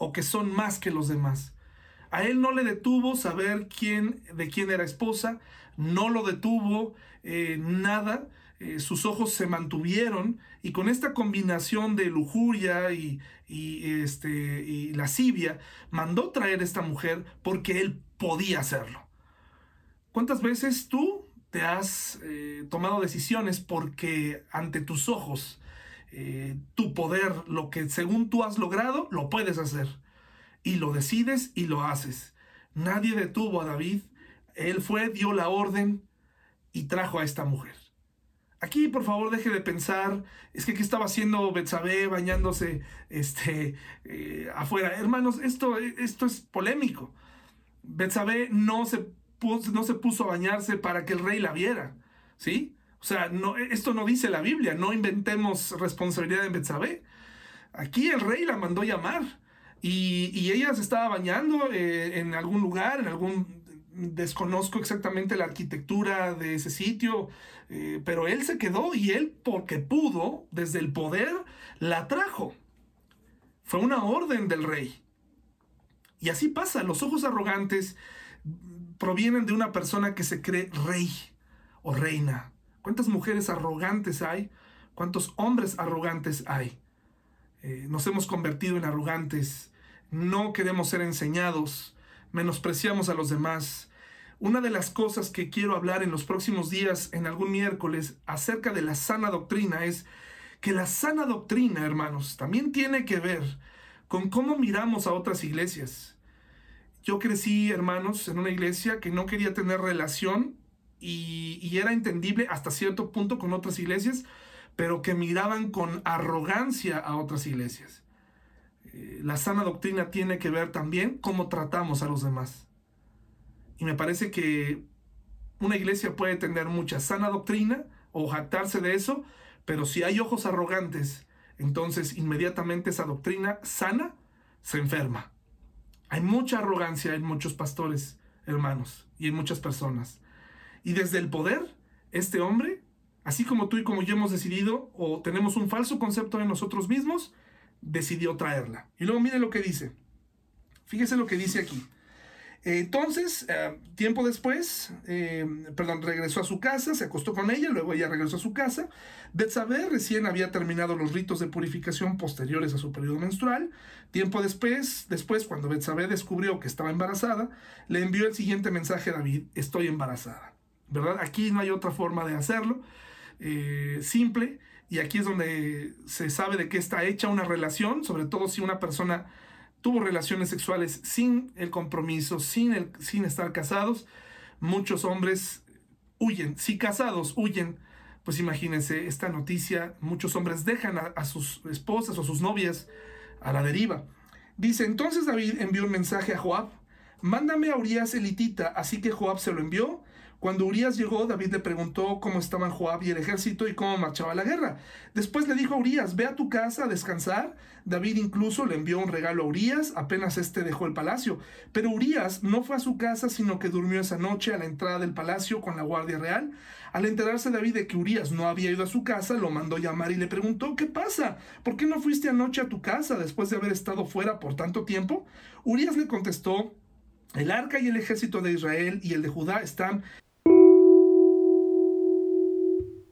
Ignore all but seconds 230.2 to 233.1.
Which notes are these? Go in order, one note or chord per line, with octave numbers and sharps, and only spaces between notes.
E4 F#4